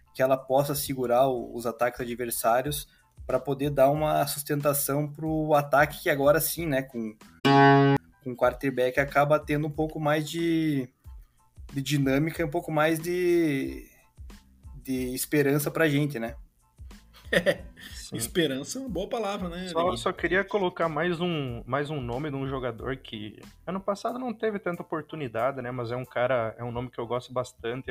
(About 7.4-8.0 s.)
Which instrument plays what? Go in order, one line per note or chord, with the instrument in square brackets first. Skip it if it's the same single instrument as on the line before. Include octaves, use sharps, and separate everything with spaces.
[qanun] C#3